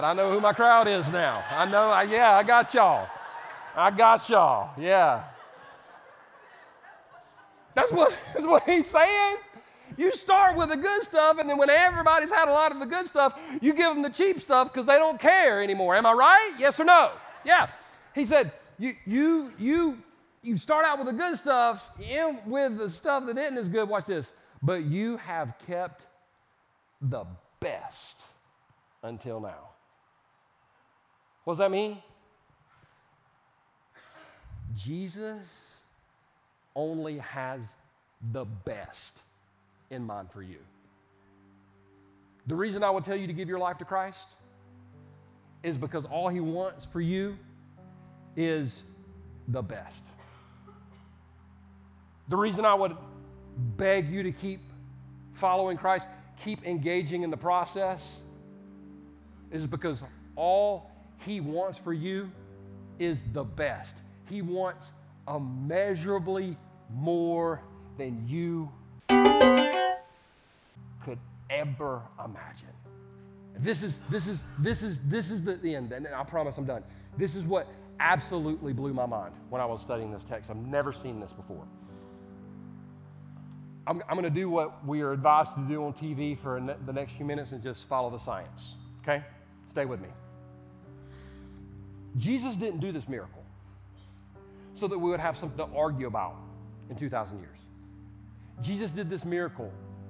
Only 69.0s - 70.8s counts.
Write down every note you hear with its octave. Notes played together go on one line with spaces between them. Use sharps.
B3 G4
D4 G#4
B3 C5
D4
F#4